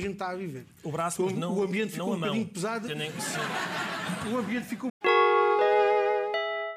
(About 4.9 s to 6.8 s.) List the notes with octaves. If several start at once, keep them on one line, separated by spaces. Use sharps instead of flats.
F#4 G#4 A#4 C#6
B4 D#5
E5